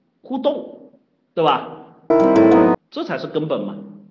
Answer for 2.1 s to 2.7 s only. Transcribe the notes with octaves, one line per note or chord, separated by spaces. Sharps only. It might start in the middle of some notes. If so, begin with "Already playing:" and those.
Already playing: D#3 E4
G3 C4
A2 E4
F#3 B3 D#4